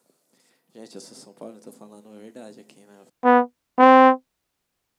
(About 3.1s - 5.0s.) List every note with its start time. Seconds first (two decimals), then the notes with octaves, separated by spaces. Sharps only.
3.24 B3
3.78 C4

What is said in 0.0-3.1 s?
Gente, eu sou São Paulo, estou falando a verdade aqui, né?